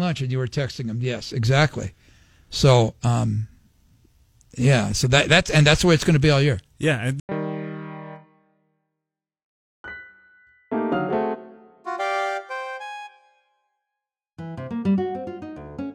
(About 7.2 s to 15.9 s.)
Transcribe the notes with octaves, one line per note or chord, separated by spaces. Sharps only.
D#3 G3
F#6 B6
A3 A#3 D#4 G4
D3 D#3 F#3 F5 D#6 F6
A3 C4 F#4 G#4
F4 F#4
G4 D5 F5 G5
C5 G5
G#5
E3
C3
A#3
G3
F#4
C4
F4
D#4
D2
C#4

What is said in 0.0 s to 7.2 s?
lunch and you were texting them. Yes, exactly. So, um, yeah, so that that's and that's the way it's going to be all year. Yeah,